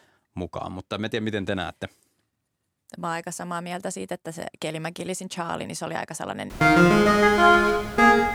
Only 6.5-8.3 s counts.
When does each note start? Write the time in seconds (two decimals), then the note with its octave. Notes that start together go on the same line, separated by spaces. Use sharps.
6.60 D#3 F5
6.76 F3
6.91 G#3
7.06 G#3 D#5
7.22 G#4
7.37 F4
7.98 A#3 G#4